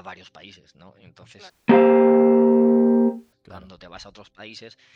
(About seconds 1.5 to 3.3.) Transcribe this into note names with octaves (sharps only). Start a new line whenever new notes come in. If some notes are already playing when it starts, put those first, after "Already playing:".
A#3 G4 C5 F5